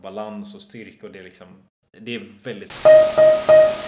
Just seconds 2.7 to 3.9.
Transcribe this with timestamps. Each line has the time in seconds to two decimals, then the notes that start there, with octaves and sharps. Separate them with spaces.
2.85 D#5
3.18 D#5
3.49 D#5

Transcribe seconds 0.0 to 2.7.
balans och styrka och det är liksom det är väldigt